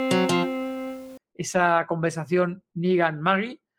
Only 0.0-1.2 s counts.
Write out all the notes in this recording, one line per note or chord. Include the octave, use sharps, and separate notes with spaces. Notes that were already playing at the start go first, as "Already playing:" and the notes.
Already playing: C4
F#3
F3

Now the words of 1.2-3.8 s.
Esa conversación Negan-Maggie,